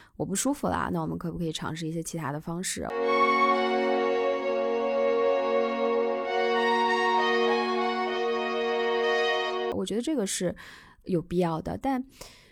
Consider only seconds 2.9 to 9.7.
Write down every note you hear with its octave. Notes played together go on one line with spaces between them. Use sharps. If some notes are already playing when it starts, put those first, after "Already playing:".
Already playing: A#3 C#4 F#4
C#6
F#5
C#5
A#3 C#4 F#4 C#5
A#3 F#4 F#5
A#5
A#5
D#5
G#5
F#5
A#3 F#4 D#5
D#5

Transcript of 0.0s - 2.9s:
我不舒服啦，那我们可不可以尝试一些其他的方式？